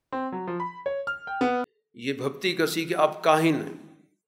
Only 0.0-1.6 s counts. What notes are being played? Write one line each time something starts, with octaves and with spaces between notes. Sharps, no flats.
C4
F#3
F3
B5
C#5
F6
G5
B3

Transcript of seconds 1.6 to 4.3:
یہ بھکتی کسی کہ آپ کاہن ہیں۔